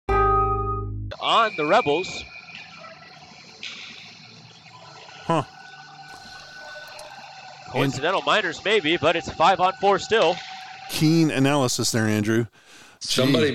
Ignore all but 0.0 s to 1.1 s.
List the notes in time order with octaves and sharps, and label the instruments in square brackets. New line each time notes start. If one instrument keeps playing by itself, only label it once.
[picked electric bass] G#1 [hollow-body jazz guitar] G4 G#4 [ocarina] D#6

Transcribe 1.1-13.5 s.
on the Rebels. Huh. Coincidental minors, maybe, but it's five on four still. Keen analysis there, Andrew. Somebody